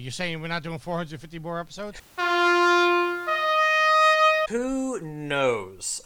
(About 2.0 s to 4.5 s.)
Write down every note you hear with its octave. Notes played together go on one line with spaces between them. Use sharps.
F4
D#5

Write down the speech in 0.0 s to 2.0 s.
You're saying we're not doing 450 more episodes?